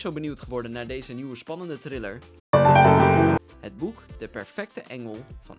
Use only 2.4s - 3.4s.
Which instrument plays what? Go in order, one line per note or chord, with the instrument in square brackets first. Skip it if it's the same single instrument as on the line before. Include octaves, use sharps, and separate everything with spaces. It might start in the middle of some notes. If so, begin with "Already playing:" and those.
[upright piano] F#1 D5
F#1 A5
G5
F#2 A4
F#1 G4
E3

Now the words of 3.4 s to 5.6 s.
Het boek De Perfecte Engel van